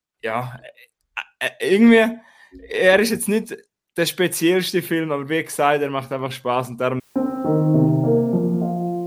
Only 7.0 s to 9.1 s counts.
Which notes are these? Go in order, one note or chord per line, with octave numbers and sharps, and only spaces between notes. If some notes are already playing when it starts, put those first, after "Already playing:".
C4
D#3
C3
A#3
F3
F4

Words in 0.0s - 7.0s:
ja, äh, äh, irgendwie, er ist jetzt nicht der speziellste Film, aber wie gesagt, er macht einfach Spaß und darum